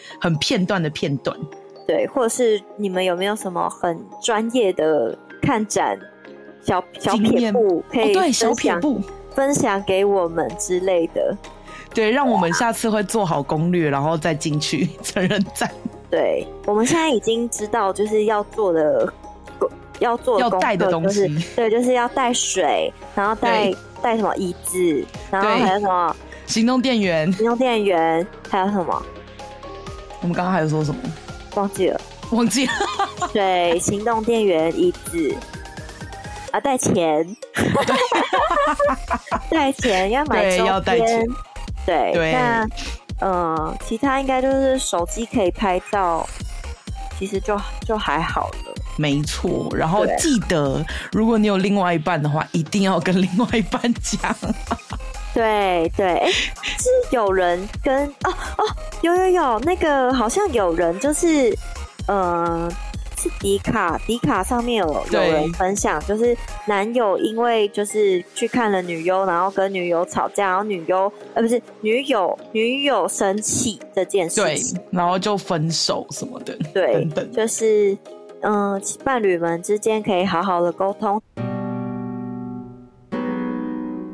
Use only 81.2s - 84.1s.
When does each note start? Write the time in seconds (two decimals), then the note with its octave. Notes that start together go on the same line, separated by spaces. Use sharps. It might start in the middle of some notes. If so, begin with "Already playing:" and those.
81.37 B2 G3
83.12 F#3 G#3 B3 D#4 G4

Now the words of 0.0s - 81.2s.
很片段的片段，对，或者是你们有没有什么很专业的看展小小撇步可以、哦、对小撇步分享给我们之类的？对，让我们下次会做好攻略，然后再进去成人展。对，我们现在已经知道就是要做的。要做要带的东西，对，就是要带水，然后带带什么椅子，然后还有什么行动电源，行动电源还有什么？我们刚刚还有说什么？忘记了，忘记了。对，行动电源、椅子啊，带钱，带钱要买周边，要带钱。对对，那嗯、呃，其他应该就是手机可以拍照，其实就就还好了。没错，然后记得，如果你有另外一半的话，一定要跟另外一半讲。对对，哎，是有人跟哦哦，有有有，那个好像有人就是，呃，是迪卡迪卡上面有有人分享，就是男友因为就是去看了女优，然后跟女友吵架，然后女优呃不是女友女友生气这件事情，然后就分手什么的，对，就是。嗯，伴侣们之间可以好好的沟通。